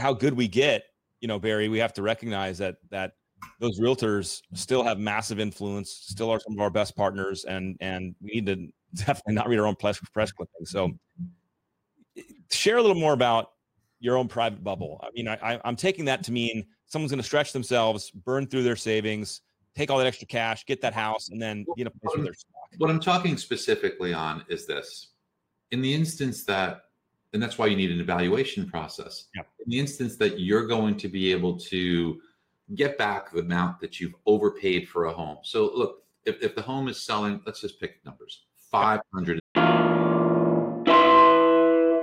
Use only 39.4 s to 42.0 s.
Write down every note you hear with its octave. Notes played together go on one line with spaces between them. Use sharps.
A#2 E3 F5
E4 B4 E5 C6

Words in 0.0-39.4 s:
how good we get, you know, Barry, we have to recognize that that those realtors still have massive influence, still are some of our best partners, and and we need to definitely not read our own press press clippings. So, share a little more about your own private bubble. I mean, I, I'm taking that to mean someone's going to stretch themselves, burn through their savings, take all that extra cash, get that house, and then in a place where they're what I'm talking specifically on is this. In the instance that, and that's why you need an evaluation process. Yeah. In the instance that you're going to be able to get back the amount that you've overpaid for a home. So look, if, if the home is selling, let's just pick numbers. 500